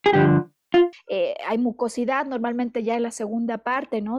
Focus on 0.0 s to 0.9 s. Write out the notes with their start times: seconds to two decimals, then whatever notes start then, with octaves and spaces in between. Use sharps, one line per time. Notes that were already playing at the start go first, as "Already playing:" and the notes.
0.06 G#4
0.12 G2 D3 F3 G4
0.74 F4